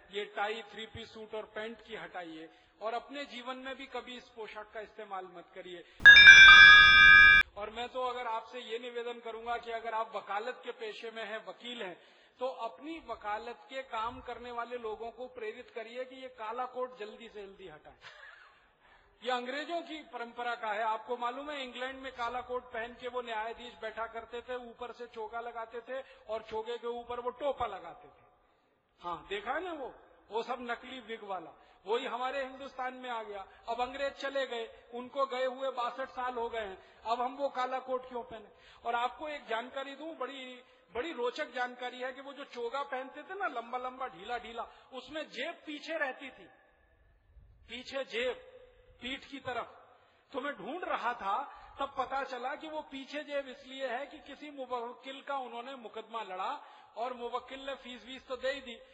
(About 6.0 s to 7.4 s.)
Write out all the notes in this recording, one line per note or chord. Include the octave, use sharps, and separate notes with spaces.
G#6
D7
G6
D7
D#6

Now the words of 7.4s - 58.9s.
और मैं तो अगर आपसे ये निवेदन करूँगा कि अगर आप वकालत के पेशे में हैं, वकील हैं तो अपनी वकालत के काम करने वाले लोगों को प्रेरित करिए कि ये काला कोट जल्दी से जल्दी हटाए। ये अंग्रेज़ों की परंपरा का है। आपको मालूम है, इंग्लैंड में काला कोट पहन के वो न्यायाधीश बैठा करते थे, ऊपर से चोगा लगाते थे और चोगे के ऊपर वो टोपा लगाते थे। हाँ देखा है ना वो? वो सब नकली विग वाला। वही हमारे हिंदुस्तान में आ गया। अब अंग्रेज़ चले गए। उनको गए हुए बासठ साल हो गए हैं। अब हम वो काला कोट क्यों पहने? और आपको एक जानकारी दूँ, बड़ी बड़ी रोचक जानकारी है कि वो जो चोगा पहनते थे ना, लंबा लंबा, ढीला ढीला, उसमें जेब पीछे रहती थी। पीछे जेब, पीठ की तरफ़। तो मैं ढूंढ रहा था, तब पता चला कि वो पीछे जेब इसलिए है कि किसी मुवक्किल का उन्होंने मुकदमा लड़ा और मुवक्किल ने फ़ीस वीस तो दे ही दी।